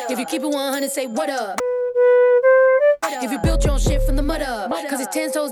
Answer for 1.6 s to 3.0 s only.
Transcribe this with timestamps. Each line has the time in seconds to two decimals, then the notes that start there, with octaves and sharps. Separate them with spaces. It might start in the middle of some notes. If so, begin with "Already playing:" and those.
Already playing: B4
1.94 B4
2.42 C5
2.79 D5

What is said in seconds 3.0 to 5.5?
If if you built your own shit from the mud up, cause it's ten toes